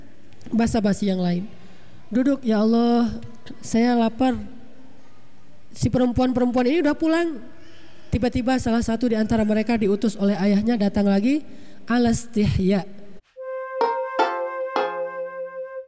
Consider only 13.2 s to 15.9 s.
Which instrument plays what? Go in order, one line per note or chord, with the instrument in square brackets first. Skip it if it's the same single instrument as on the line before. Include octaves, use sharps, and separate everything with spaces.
[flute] C5
[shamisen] A#4
F4 G4 A4
F3 G#4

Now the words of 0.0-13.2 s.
basa-basi yang lain. Duduk, ya Allah, saya lapar. Si perempuan-perempuan ini udah pulang, Tiba-tiba salah satu di antara mereka diutus oleh ayahnya datang lagi alastihya.